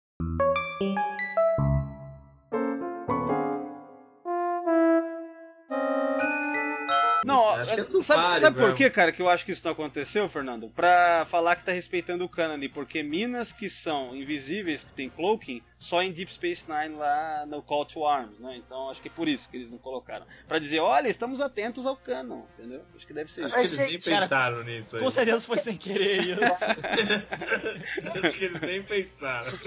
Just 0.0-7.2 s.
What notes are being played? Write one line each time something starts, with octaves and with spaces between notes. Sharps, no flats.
E2
C#5
D6
G3
G#5
B6
E5
C#2
A#3 C#4 A4 C5
F4
D#1 B3 B5 C#6
C4 D4 G#4 F5 F#5
F4
E4
C4 C#4 D#5
D4 G#5 F#6 D#7
A4 B6
C#5 F5 E6 F#6 G7
A#4